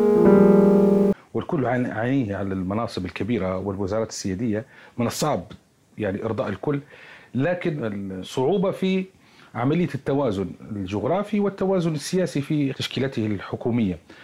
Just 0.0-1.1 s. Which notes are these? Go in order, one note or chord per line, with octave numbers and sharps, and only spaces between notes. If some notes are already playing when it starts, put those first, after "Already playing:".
Already playing: G#3 A#3
F3
G3
F3